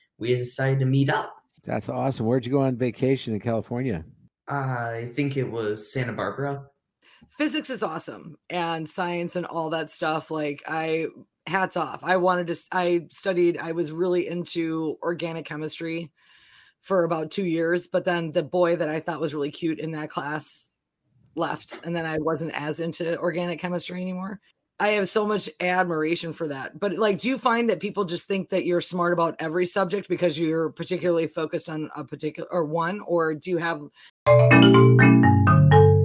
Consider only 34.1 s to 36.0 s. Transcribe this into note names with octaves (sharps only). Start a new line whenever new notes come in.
B2 D5
E5
F#3 A3 C#4 E4
G4
B2 G4
F#3 A3 C#4 E4
G2
D3 F#3
G2 A4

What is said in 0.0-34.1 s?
we decided to meet up. That's awesome. Where'd you go on vacation in California? I think it was Santa Barbara. Physics is awesome and science and all that stuff. Like, I hats off. I wanted to, I studied, I was really into organic chemistry for about two years, but then the boy that I thought was really cute in that class left. And then I wasn't as into organic chemistry anymore. I have so much admiration for that. But like, do you find that people just think that you're smart about every subject because you're particularly focused on a particular or one, or do you have do